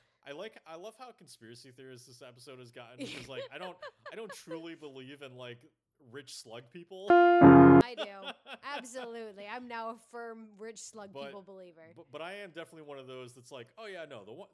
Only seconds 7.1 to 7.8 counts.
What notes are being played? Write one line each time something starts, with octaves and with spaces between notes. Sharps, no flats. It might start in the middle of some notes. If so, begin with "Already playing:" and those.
Already playing: F4
F#2 C#3 F3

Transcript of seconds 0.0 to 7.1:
I like I love how conspiracy theorists this episode has gotten because like I don't I don't truly believe in like rich slug people.